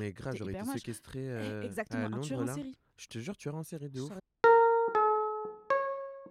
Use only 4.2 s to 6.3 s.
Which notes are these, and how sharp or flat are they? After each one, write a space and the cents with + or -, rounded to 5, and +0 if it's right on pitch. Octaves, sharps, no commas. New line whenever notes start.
A#4 -20
A4 -45
C#5 -20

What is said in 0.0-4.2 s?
Mais grave, j'aurais été séquestré Eh, euh, Exactement, à un Londres, tueur en là. série. Je te jure, tu es en série de Je ouf.